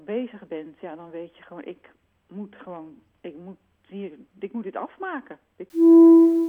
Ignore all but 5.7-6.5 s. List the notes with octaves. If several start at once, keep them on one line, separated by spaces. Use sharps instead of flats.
E4